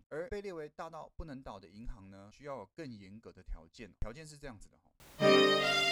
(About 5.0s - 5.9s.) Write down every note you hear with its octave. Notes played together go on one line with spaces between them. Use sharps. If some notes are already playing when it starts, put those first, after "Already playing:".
D3 G3 C4 D#5
F5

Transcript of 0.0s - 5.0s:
而被列为大到不能倒的银行呢，需要有更严格的条件。条件是这样子的哈。